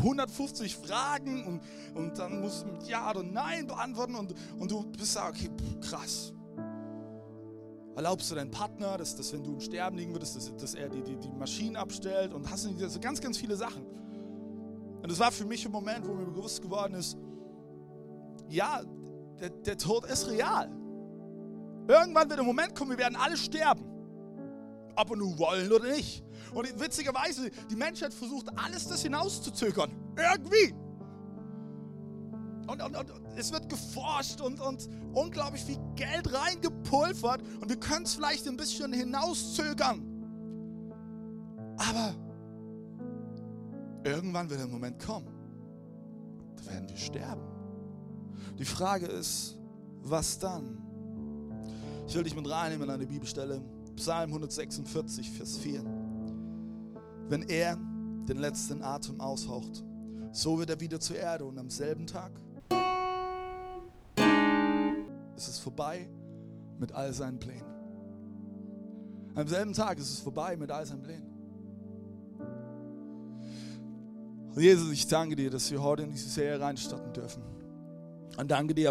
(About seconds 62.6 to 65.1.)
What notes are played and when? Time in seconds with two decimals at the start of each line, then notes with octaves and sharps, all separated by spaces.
62.71 F#4
64.17 G#3 D4 D#4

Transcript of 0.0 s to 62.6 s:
150 Fragen und, und dann musst du mit Ja oder Nein beantworten und, und du bist da, okay, krass. Erlaubst du deinen Partner, dass, dass wenn du im Sterben liegen würdest, dass, dass er die, die, die Maschinen abstellt und hast du so ganz, ganz viele Sachen. Und das war für mich ein Moment, wo mir bewusst geworden ist, ja, der, der Tod ist real. Irgendwann wird der Moment kommen, wir werden alle sterben. Ob wir nun wollen oder nicht. Und witzigerweise, die Menschheit versucht alles das hinauszuzögern. Irgendwie. Und, und, und, es wird geforscht und, und unglaublich viel Geld reingepulvert und wir können es vielleicht ein bisschen hinauszögern. Aber irgendwann wird der Moment kommen, da werden wir sterben. Die Frage ist, was dann? Ich will dich mit reinnehmen an eine Bibelstelle, Psalm 146, Vers 4 wenn er den letzten Atem aushaucht. So wird er wieder zur Erde und am selben Tag